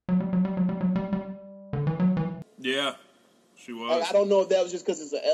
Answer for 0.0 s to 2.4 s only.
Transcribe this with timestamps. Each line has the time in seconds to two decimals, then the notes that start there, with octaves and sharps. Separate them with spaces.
0.09 F#3
0.20 G3
0.33 F#3
0.45 G3
0.57 F#3
0.69 G3
0.81 F#3
0.96 G3
1.13 G3
1.73 D3
1.87 E3
2.00 F#3
2.17 E3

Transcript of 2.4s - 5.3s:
Yeah, she was. Like, I don't know if that was just because it's a,